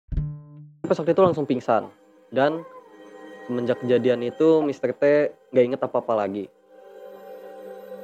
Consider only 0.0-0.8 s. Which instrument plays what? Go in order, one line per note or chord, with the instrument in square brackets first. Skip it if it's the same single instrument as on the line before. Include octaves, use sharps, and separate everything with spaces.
[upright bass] C#3
D3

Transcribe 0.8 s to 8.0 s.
pas waktu itu langsung pingsan dan semenjak kejadian itu Mr. T nggak inget apa-apa lagi.